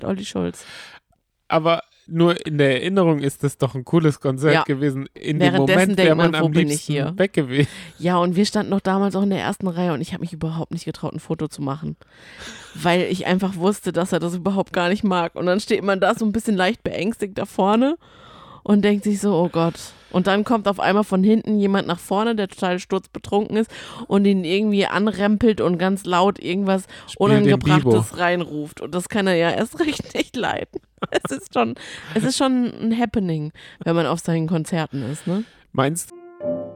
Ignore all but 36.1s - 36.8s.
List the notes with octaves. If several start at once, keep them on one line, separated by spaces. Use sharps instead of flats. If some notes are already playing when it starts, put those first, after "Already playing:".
Already playing: F4
G#2 F3 C4 D5